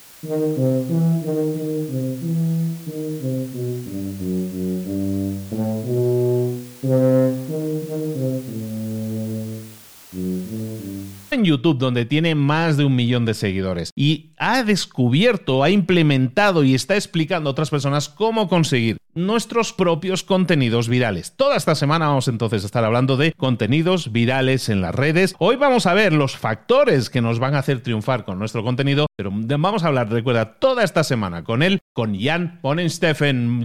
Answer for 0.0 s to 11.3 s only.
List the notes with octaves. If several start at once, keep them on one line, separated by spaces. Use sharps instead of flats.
D#3
C3
E3
D#3
D#3
C3
E3
D#3
C3
B2
G2
F#2
F#2
G2
A2
B2
C3
D#3
D#3
C3
A2
F#2
A2
G2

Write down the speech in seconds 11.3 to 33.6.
en YouTube, donde tiene más de un millón de seguidores. Y ha descubierto, ha implementado y está explicando a otras personas cómo conseguir nuestros propios contenidos virales. Toda esta semana vamos entonces a estar hablando de contenidos virales en las redes. Hoy vamos a ver los factores que nos van a hacer triunfar con nuestro contenido, pero vamos a hablar, recuerda, toda esta semana con él, con Jan Stephen.